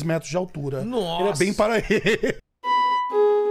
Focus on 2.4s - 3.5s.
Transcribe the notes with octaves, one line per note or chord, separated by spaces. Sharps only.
B5
G#4